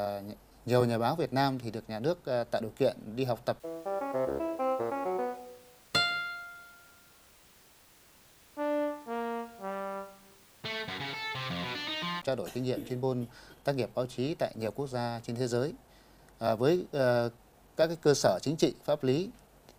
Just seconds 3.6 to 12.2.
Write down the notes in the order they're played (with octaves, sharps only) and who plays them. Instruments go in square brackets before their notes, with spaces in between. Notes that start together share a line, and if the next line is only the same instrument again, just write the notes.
[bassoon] E3
G3
C#4
C3
C#2
E4
C4
A#2
C#4
F#3
B3
[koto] F5
[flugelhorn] D4
A#3
G3
[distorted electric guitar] A3
F#2
C#3
A4
C3
F2
B2
D4
D#4
F3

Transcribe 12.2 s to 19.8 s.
trao đổi kinh nghiệm chuyên môn, tác nghiệp báo chí tại nhiều quốc gia trên thế giới. Với các cái cơ sở chính trị, pháp lý